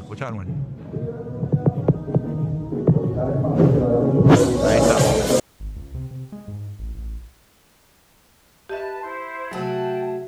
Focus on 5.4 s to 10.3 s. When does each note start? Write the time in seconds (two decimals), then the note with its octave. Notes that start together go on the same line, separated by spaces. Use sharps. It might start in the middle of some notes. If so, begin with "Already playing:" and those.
5.60 G#1
5.76 C#2
5.95 C3
6.11 C3
6.32 G#3
6.48 G#2
6.79 A1
6.94 A1
8.69 G4 B4 D#5 E5 A5
9.03 E4 C5
9.51 C3 F#3 A3 F#4 G#4 G5 A5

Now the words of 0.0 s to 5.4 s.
Escucha a Anuel. Ahí está.